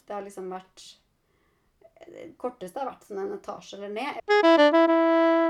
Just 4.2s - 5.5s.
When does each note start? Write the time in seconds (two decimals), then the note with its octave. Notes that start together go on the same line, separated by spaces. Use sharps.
4.29 G#4
4.43 E4
4.58 D4
4.73 E4
4.88 E4